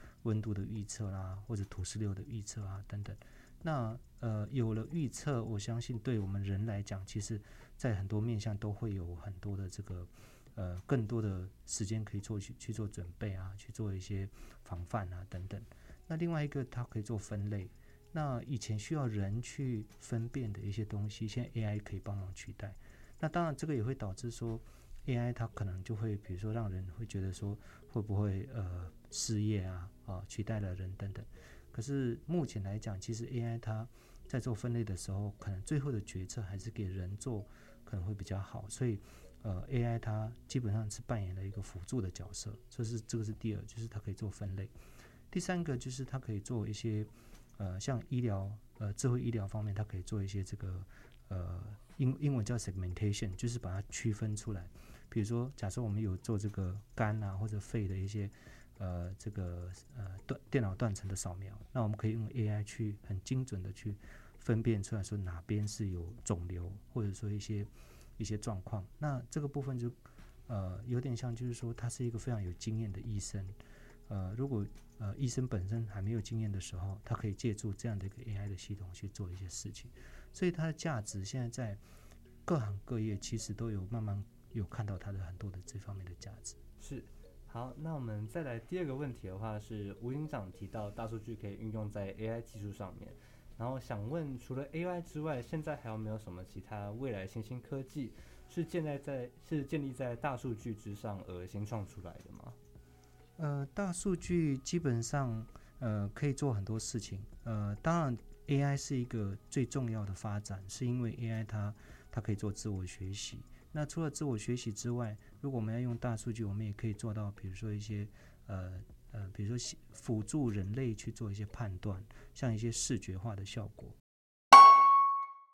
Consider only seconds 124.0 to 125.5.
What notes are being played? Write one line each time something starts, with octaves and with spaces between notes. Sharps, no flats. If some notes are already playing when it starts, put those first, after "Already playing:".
C#6